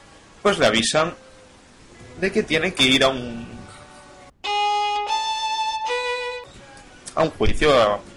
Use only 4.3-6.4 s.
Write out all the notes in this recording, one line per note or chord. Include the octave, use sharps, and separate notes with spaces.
G#4
A5
B4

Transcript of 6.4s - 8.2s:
a un juicio, a